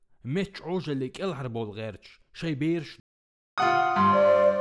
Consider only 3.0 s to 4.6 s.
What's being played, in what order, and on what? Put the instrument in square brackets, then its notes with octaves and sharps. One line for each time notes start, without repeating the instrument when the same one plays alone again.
[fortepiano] F4 F#5 D#6
[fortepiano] G2 [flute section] C6
[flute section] C5 D5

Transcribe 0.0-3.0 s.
مش عوجلك الحربول غيرش شي بيرش